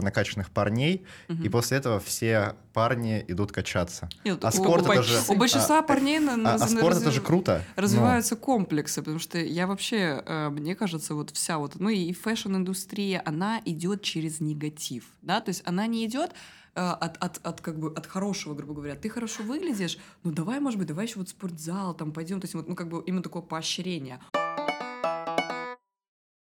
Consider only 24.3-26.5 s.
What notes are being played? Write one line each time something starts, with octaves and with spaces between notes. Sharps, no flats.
E3 D5
D4
F#5
B3
E3 E5
E3
F#5
B3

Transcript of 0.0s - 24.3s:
накачанных парней, Мгм. и после этого все парни идут качаться. Нет, А у- спорт у, это же... У большинства а, парней на- А, на- а спорт это же круто. Ну, развиваются комплексы, потому что я вообще, э, мне кажется, вот вся вот, ну и фэшн-индустрия, она идет через негатив, да, то есть она не идет от, от, от, как бы, от хорошего, грубо говоря. Ты хорошо выглядишь, ну давай, может быть, давай еще вот спортзал, там пойдем, то есть вот, ну как бы именно такое поощрение.